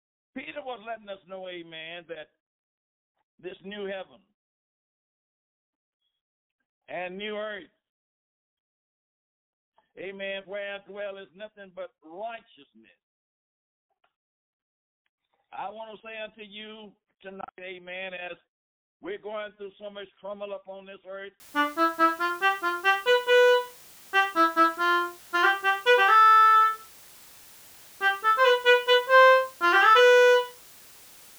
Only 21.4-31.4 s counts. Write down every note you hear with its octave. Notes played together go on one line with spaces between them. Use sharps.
D4
E4
E4
F4
G4
F4
G4
B4
B4
G4
E4
E4
F4
F4
G4
G4
B4
G4
A4
G4
A4
C5
B4
B4
B4
C5
F4
G4
A4
B4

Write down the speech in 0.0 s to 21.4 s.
Peter was letting us know, amen, that this new heaven and new earth, amen, where dwelleth nothing but righteousness. I want to say unto you tonight, amen, as we're going through so much trouble upon this earth.